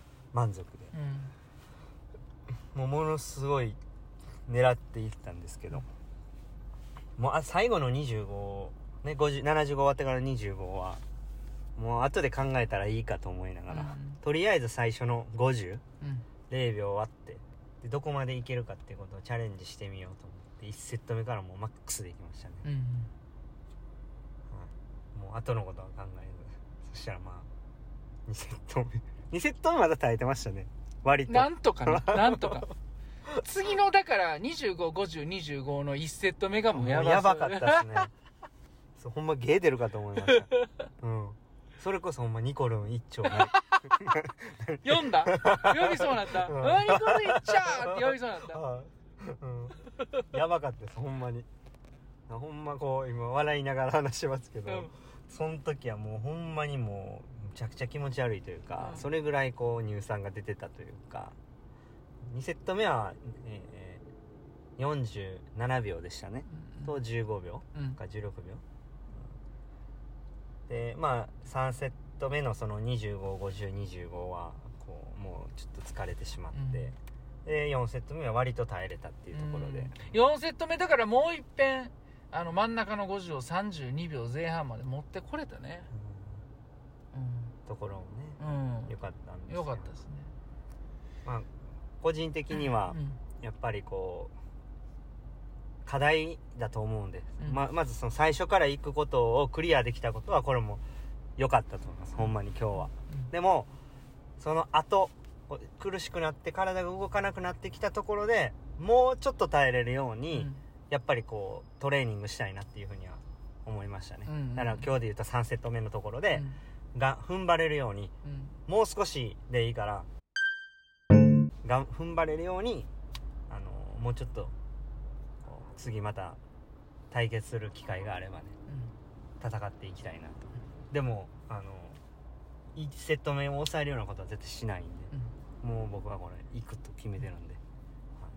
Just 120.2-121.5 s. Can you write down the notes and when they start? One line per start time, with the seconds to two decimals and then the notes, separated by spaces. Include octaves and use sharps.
120.36 G6
121.10 G#2 D3 A3 C5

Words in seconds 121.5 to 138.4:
がん、踏ん張れるように、もうちょっと、次また、対決する機会があればね、戦っていきたいなと。でも、あの、1セット目を抑えるようなことは絶対しないんで、うん もう僕はこれ、行くと決めてるんで、はい。